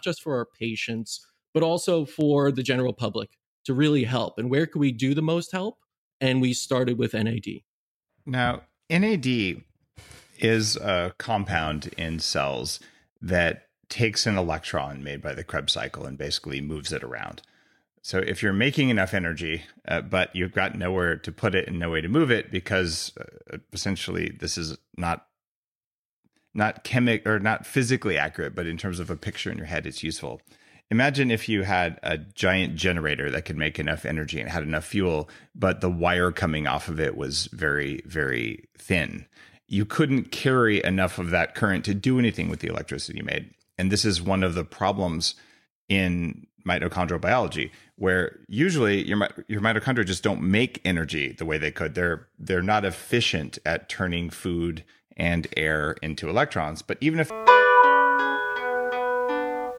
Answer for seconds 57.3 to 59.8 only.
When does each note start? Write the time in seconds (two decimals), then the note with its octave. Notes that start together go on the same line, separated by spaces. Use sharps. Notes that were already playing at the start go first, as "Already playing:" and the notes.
Already playing: A3
57.47 G#4 B4 D5
57.83 C#4
58.19 G#4
58.56 B3
58.92 B3
59.29 D4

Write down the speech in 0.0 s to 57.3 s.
just for our patients, but also for the general public to really help. And where could we do the most help? And we started with NAD. Now, NAD is a compound in cells that takes an electron made by the Krebs cycle and basically moves it around. So if you're making enough energy, uh, but you've got nowhere to put it and no way to move it, because uh, essentially this is not not chemic or not physically accurate, but in terms of a picture in your head, it's useful. imagine if you had a giant generator that could make enough energy and had enough fuel, but the wire coming off of it was very, very thin. You couldn't carry enough of that current to do anything with the electricity you made. And this is one of the problems in mitochondrial biology, where usually your your mitochondria just don't make energy the way they could. They're they're not efficient at turning food and air into electrons. But even if